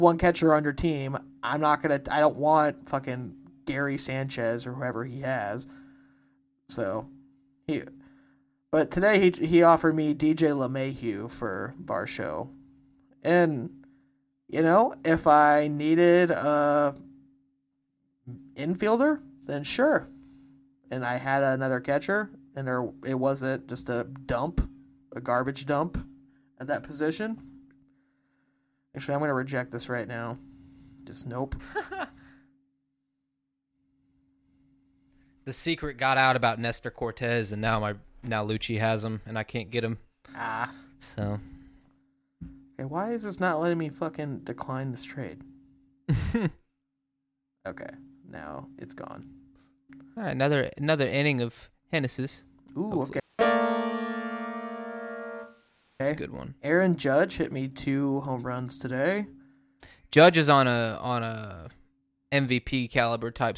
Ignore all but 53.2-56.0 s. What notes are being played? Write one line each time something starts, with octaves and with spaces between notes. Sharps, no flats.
A3 A#3 D5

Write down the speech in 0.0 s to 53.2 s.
one catcher on your team. I'm not gonna. I don't want fucking Gary Sanchez or whoever he has. So, he. But today he he offered me DJ LeMahieu for Varsho, and you know if I needed a infielder, then sure. And I had another catcher, and there it wasn't just a dump, a garbage dump at that position. Actually, I'm gonna reject this right now. Just nope. The secret got out about Nestor Cortes, and now my now Lucci has him, and I can't get him. Ah. So Okay, why is this not letting me fucking decline this trade? Okay, now it's gone. Right, another another inning of Hennessy's. Ooh, Hopefully